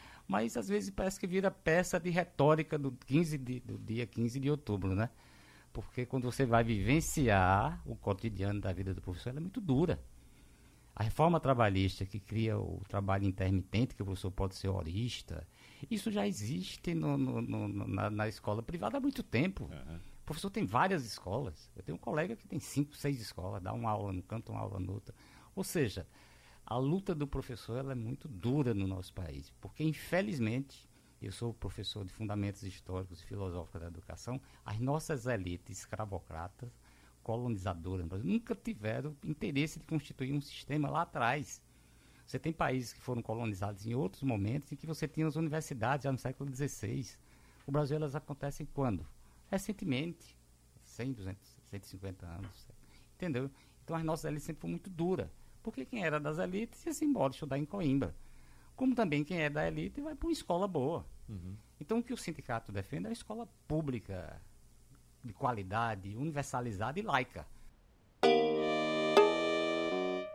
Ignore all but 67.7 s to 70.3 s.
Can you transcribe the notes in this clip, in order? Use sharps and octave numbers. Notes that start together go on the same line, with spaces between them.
D#2 B3 G4 A#4 F5
D5 D#5
E2 G#4 A5
F#2